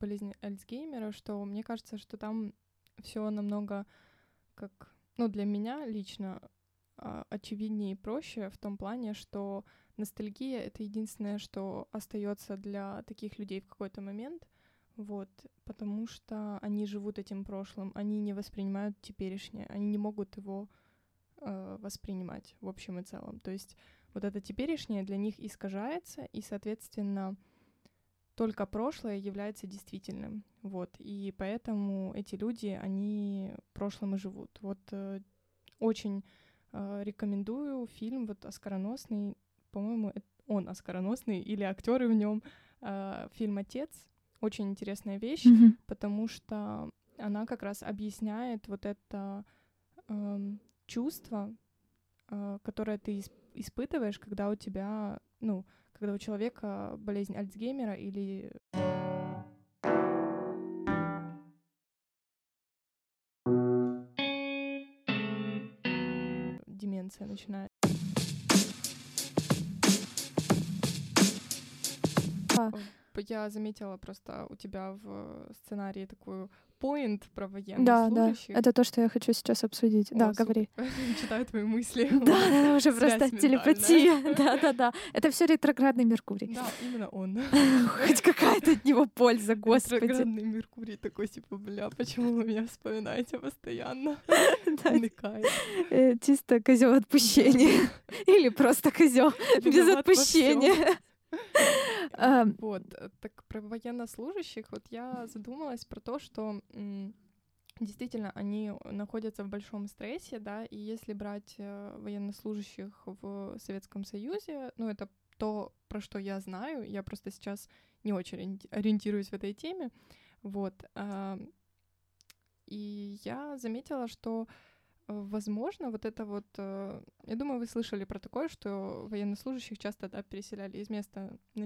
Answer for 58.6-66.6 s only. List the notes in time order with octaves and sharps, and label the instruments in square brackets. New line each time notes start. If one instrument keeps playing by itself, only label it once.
[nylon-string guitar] A2 D3 F#3
[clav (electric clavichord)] D2 G2 E3 [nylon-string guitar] F#3 A#3 E4
[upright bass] E3 D4 [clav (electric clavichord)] G3
[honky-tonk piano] B2
[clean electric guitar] C#4
C3 G#3 A3 C4
D#2 F#3 B3